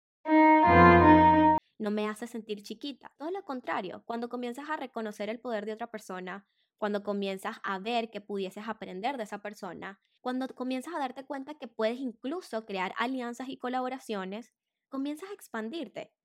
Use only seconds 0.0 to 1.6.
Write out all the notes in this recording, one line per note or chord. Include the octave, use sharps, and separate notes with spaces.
D#4
F2 F3 B3 F4
D#4